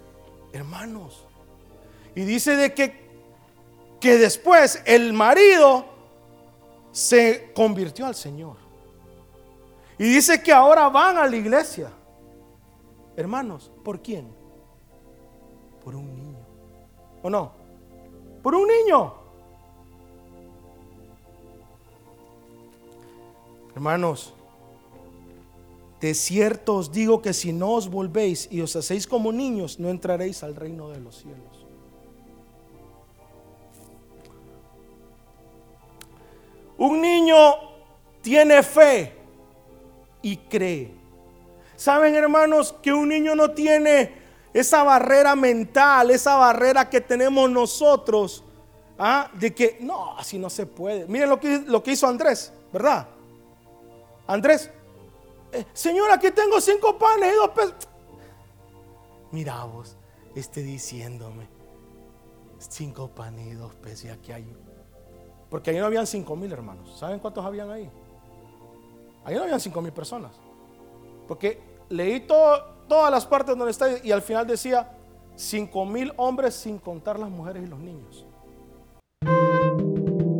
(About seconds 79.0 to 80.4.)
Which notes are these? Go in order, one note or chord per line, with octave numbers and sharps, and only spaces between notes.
D#3
E3 C5
D#3
G3
G3
F3
E3